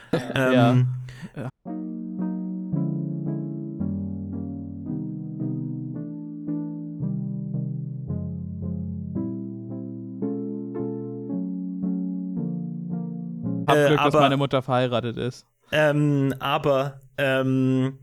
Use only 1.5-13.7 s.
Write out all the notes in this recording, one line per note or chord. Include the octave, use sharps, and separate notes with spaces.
F#3 A#3 D#4
F#3 A#3 D#4
D3 F3 G#3 C#4 E4
D3 F3 G#3 C#4 E4
F#2 D#3 G3 A#3 C#4
F#2 D#3 G3 A#3 C#4
C3 D#3 G3 B3 D#4
C3 D#3 G3 B3 D#4
E3 A3 D4
E3 A3 D4
C3 D#3 G3
C3 D#3 G3
F#2 C#3 F3 G#3
F#2 C#3 F3 G#3
A#2 G3 C4 E4
A#2 G3 C4 E4
B2 G#3 C#4 F4 A4
B2 G#3 C#4 F4 A4
F#3 A3 C#4
F#3 A3 C#4
D3 F3 A#3
D3 F3 A#3
A#2 F3 G#3 C#4